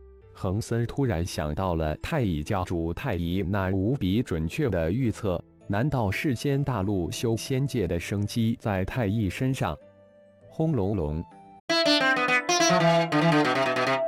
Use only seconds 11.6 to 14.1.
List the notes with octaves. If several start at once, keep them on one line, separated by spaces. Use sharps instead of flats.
E4
D4
C4
B3
B3
F4
E4
F3
E3
D3
E3
D3
B2
C3
B2
B2
C3